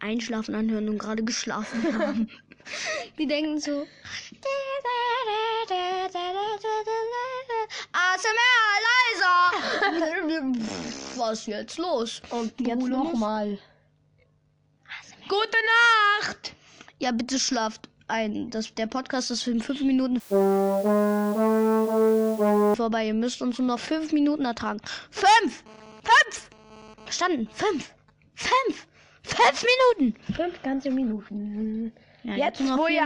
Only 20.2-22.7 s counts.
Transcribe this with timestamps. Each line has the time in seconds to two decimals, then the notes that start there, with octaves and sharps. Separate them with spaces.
20.32 G3
20.83 G#3
21.35 A3
21.87 A3
22.38 G#3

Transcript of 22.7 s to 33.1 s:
vorbei. Ihr müsst uns nur noch fünf Minuten ertragen. Fünf! Fünf! Verstanden? Fünf! Fünf! Fünf Minuten! Fünf ganze Minuten. Ja, Jetzt, noch wo ihr